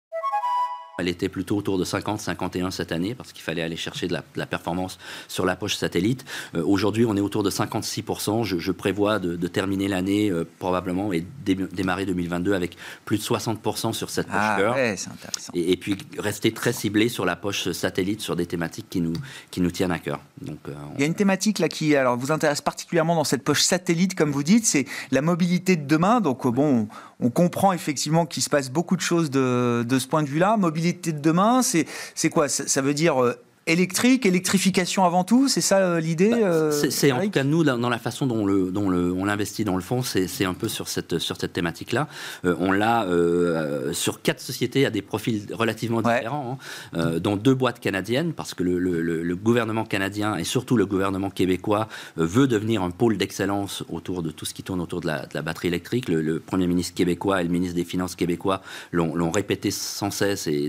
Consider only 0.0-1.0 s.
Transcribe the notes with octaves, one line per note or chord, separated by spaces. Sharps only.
E5
C#6
G#5
B5